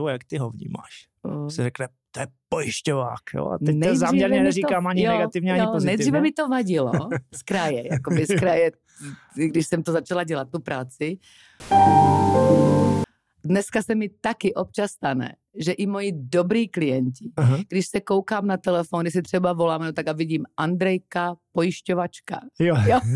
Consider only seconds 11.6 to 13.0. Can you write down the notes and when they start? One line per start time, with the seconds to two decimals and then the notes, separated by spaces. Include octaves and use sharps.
11.71 G2 G5
11.79 A#5
11.86 D3 G5
12.02 G2
12.18 D3
12.34 A#3 C5
12.50 D3
12.65 G2
12.81 A#3